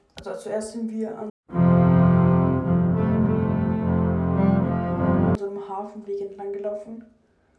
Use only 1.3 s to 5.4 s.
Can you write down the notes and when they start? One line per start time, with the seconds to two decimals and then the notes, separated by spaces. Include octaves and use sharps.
1.50 G1 F2 C3 F3
2.65 G1 F2 C3 F3
2.94 A3
3.22 A3
3.79 F1 F2 C3
4.36 G3
4.65 F3
4.93 G1 F2 C3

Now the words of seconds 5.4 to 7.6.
so einem Hafenweg entlang gelaufen.